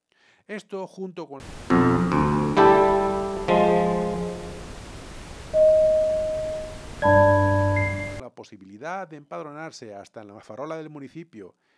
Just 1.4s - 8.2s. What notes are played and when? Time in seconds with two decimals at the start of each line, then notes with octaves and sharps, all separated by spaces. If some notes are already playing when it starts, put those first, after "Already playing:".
1.70 B1 F2
2.12 D2
2.57 G3 E4 G4 A4
3.48 F3 G#3
5.54 D#5
7.02 G2 D5 A5 B5 G#6
7.76 C7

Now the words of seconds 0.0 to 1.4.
Esto, junto con